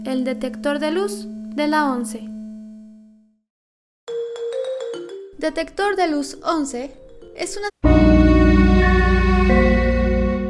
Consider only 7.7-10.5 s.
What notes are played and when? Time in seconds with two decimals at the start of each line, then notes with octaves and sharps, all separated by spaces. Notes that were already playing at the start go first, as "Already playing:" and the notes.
7.84 A#1 F2 A#2 G3 D4 D#4 F#4 D#5
8.82 A6 A#6
9.49 A#3 C5 B6